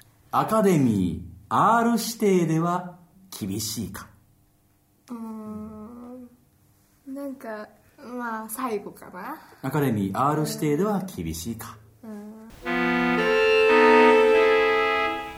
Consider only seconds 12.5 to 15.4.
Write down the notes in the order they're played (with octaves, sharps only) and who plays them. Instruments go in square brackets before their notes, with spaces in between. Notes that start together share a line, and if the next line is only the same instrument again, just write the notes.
[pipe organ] F3 B3
[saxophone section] C4 A4 [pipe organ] F6
[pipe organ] B3 D#4
E4 G#4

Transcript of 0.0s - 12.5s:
アカデミー、R 指定では 厳しいか。うーん。なんか、まあ、最後かな。アカデミー、R 指定では厳しいか。